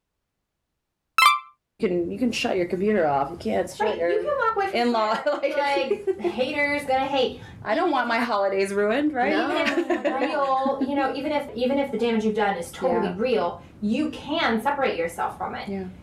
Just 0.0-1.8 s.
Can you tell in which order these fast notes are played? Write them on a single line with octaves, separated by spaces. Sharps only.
E6 C6 D6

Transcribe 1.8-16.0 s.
can you can shut your computer off. You can't shut Right, your you can walk away from in-law, like- like haters gonna hate. I don't want my holidays ruined, right? Even if real, you know, even if even if the damage you've done is totally Yeah. real, you can separate yourself from it. Yeah.